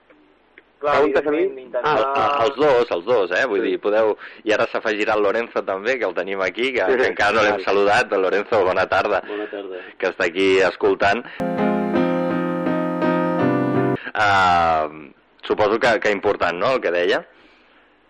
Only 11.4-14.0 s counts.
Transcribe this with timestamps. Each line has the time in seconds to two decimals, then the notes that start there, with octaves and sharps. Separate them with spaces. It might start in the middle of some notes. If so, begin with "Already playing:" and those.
Already playing: F3 G#3 C4 F4
11.57 F3 G#3 C4 F4
11.94 F3 C4 D#4
12.30 F3 C4 D#4
12.66 F3 C4 D#4
13.02 F3 C4 D#4
13.38 C3 G3 B3 D4 F4
13.75 C3 G3 B3 D4 F4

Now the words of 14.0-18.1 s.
Uh, suposo que, que important, no?, el que deia.